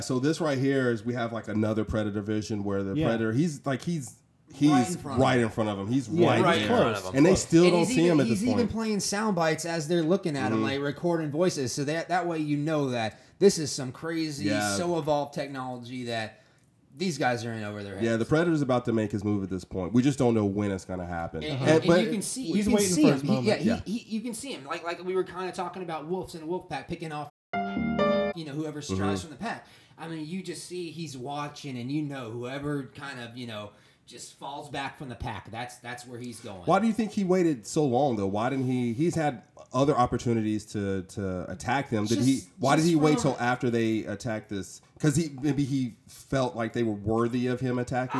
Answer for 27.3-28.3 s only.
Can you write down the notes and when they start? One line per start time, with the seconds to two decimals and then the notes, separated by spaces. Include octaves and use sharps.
27.53 G3 F5
27.76 D#2
27.98 G#3 D5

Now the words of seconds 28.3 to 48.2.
you know whoever Mm-hmm. from the pack. I mean, you just see he's watching, and you know whoever kind of you know just falls back from the pack. That's that's where he's going. why do you think he waited so long though? Why didn't he? He's had other opportunities to to attack them. Did he? Why did he wait till after they attacked this? Because he maybe he felt like they were worthy of him attacking.